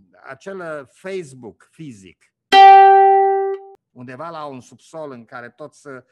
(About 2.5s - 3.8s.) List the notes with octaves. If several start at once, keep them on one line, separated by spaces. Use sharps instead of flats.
G4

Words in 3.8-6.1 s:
undeva la un subsol în care toți,